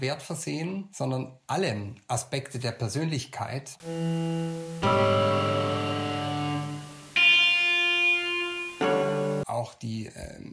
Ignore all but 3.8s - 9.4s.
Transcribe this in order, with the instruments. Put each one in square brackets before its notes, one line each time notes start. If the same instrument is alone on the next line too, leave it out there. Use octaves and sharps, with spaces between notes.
[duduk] E3
[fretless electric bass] G#2 B2 [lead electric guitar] D3 C#5 [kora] G3 [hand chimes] D#5 E6
[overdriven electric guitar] F4
[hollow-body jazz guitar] D3 G3 C#5